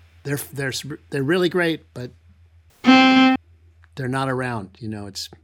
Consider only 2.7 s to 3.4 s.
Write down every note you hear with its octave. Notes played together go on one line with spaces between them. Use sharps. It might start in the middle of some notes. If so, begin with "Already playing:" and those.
C4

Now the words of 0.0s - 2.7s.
they're they're they're really great but